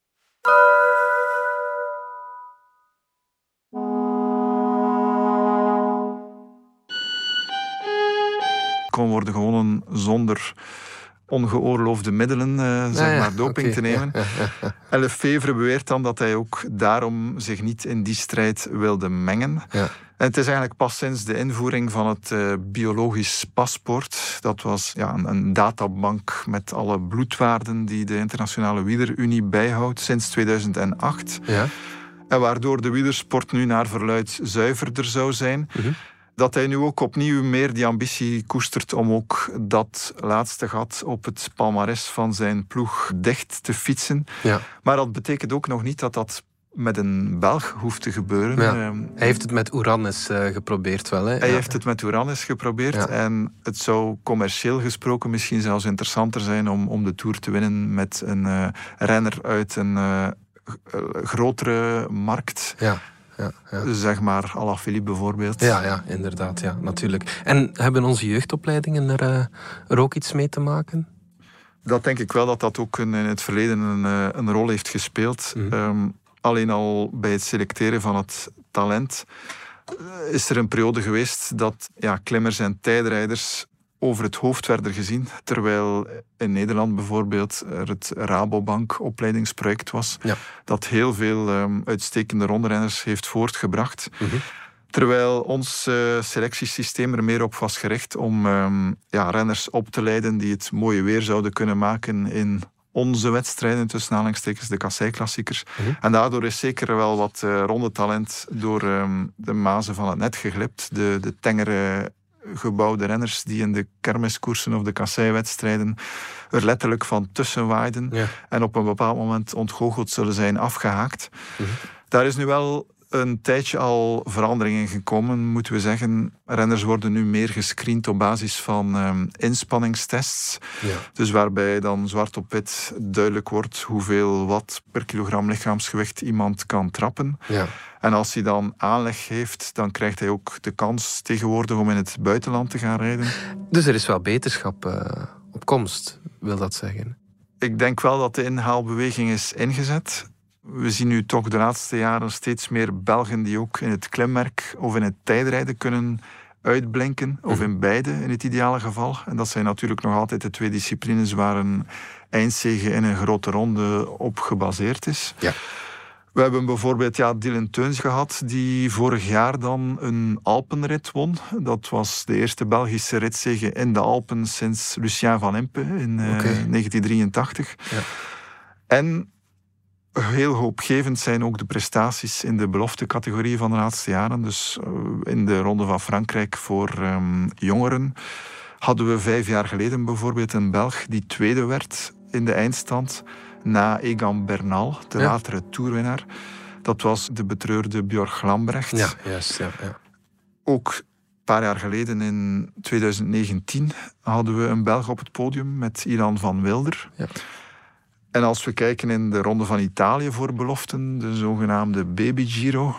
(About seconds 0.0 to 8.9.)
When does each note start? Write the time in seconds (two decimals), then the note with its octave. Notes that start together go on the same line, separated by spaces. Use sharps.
0.45 B4 D5 B5 D#6 F6 F#6
3.75 G#3 B3
6.91 F#6
7.50 G5
7.82 G#4
8.41 G5